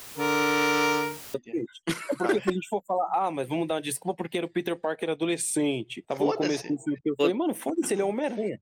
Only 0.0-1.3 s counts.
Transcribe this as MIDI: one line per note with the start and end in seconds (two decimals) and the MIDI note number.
0.18 1.15 50
0.18 1.15 70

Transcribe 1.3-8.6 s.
Exatamente. É porque se a gente for falar, ah, mas vamos dar uma desculpa porque era o Peter Parker adolescente. Tava no começo do filme. Eu falei, mano, foda-se, ele é Homem-Aranha.